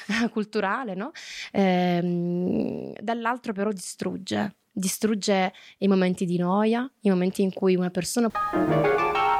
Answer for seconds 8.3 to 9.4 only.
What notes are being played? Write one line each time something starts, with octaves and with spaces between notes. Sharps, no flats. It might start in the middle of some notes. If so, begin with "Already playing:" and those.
D#5 G#5
F#3 A3 D#4 F4
D#3 G#3 A#3 E4 C#5 D5
G4 G#4 C#5 F5 F#5 G#5
F4 A5 D6
G5 A#5 C#6 E6 F6 G6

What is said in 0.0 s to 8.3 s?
culturale, no? ehm, dall'altro però distrugge distrugge i momenti di noia, i momenti in cui una persona